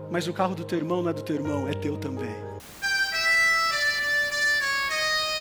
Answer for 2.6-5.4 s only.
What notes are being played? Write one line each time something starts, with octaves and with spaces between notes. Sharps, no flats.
G5
E5
D5
D5
D5
C#5
D#5